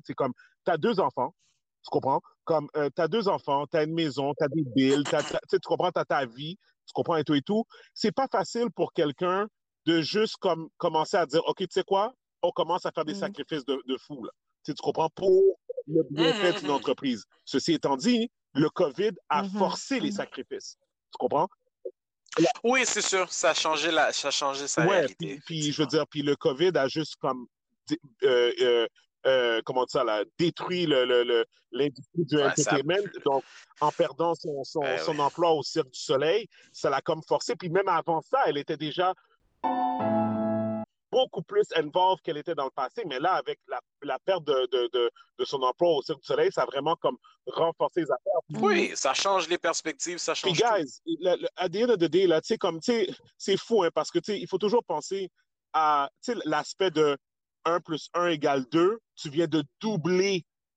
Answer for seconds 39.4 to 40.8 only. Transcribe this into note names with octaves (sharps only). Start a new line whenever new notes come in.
C4 F#5 A5
A2 E5 G#5
A2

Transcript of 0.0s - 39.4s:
C'est comme, tu as deux enfants, tu comprends? Comme, euh, tu as deux enfants, tu as une maison, tu as des bills, t'as- t'as- tu comprends, tu as ta vie, tu comprends, et tout et tout. C'est pas facile pour quelqu'un de juste comme commencer à dire, OK, tu sais quoi? On commence à faire des Mhm. sacrifices de, de fou, là. Tu sais, tu comprends, pour le bienfait d'une Mhm. entreprise. Ceci étant dit, le COVID a Mhm. forcé les Mhm. sacrifices. Tu comprends? Oui, c'est sûr. Ça a changé la, ça a changé sa Ouais, réalité. puis, puis je veux dire, puis le COVID a juste comme euh, euh, euh, comment dire ça, là, détruit le, le, le- l'industrie du Ouais, entertainment. Donc, en perdant son, son, Eh son emploi au Cirque du Soleil, ça l'a comme forcé. Puis même avant ça, elle était déjà